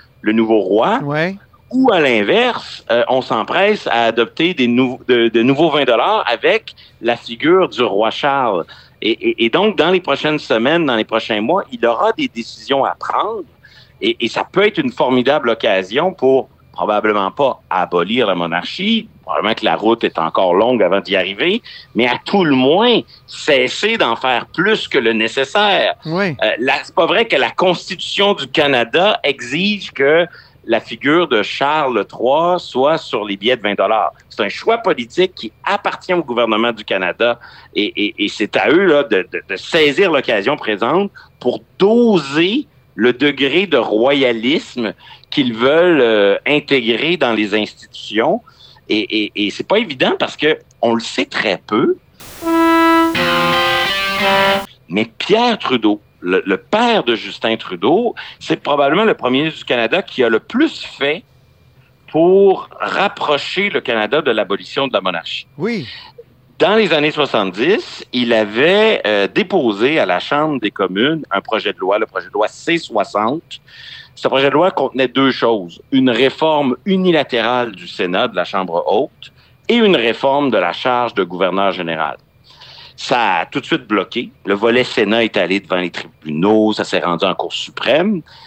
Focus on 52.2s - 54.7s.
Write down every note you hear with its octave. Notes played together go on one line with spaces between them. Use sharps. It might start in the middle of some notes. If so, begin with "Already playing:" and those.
E4
E2 F3
B3 G5
G4 D5
G3 G#3 C4